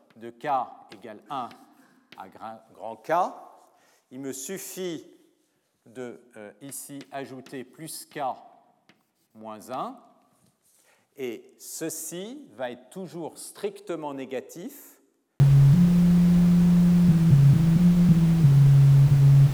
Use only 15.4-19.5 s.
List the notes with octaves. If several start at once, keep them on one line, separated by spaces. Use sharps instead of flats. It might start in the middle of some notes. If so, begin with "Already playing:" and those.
Already playing: C#3
F3
E3
C#3
E3
F3
E3
C#3
C#3